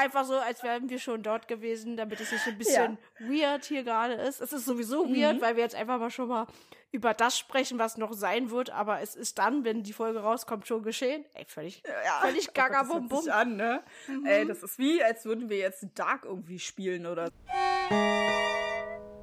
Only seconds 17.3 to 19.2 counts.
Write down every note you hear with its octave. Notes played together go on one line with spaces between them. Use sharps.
F#4 F#5 G5
G#3 E5 A#5 D6
B4